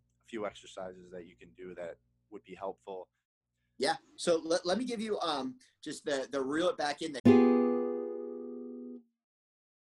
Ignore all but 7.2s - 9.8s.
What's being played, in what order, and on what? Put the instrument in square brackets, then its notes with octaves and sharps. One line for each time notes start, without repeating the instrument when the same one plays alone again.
[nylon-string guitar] B3 F4 G4 G#4